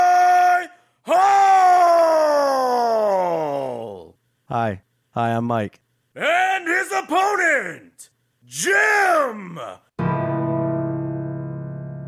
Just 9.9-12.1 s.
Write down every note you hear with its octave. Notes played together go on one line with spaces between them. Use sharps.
C#2 A2 F3 A3 B3 E4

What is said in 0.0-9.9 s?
Hall. Hi. Hi, I'm Mike. And his opponent, Jim,